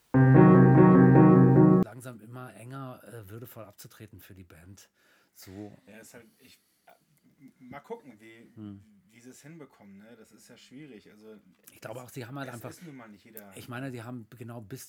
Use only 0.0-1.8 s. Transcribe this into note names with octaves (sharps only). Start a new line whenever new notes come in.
C3
D#3 F#3
C3
D#3 F#3
C3
D#3 F#3
C3
D#3 F#3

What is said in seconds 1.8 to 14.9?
langsam immer enger, äh, würdevoll abzutreten für die Band. So. Ja, ist halt, ich, mal gucken, wie, wie sie es hinbekommen. Ne? Das ist ja schwierig. Also, Ich glaube auch, sie haben halt einfach. ist nun mal nicht jeder. Ich meine, die haben genau bis